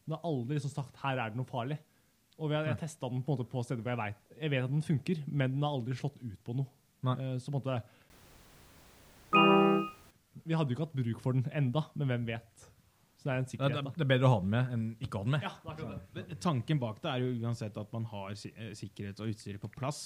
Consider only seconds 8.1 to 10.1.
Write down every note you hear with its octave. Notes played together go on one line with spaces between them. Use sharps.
E3 G3 D#6 D#7 F7